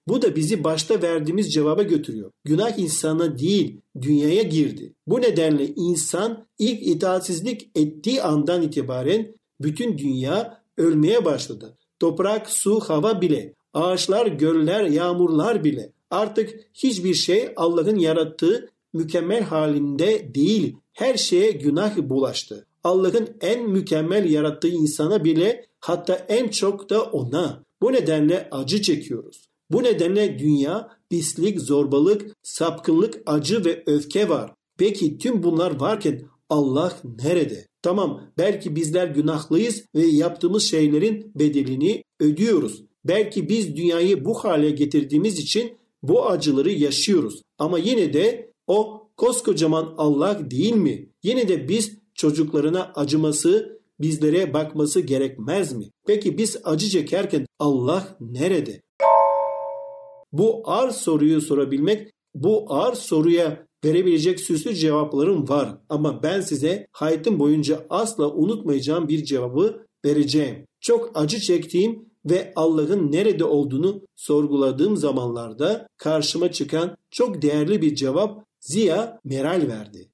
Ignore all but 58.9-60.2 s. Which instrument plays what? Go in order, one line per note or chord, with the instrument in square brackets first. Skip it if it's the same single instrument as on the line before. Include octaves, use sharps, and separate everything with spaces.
[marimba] C#5 D#5 E5 A5 A#5 C6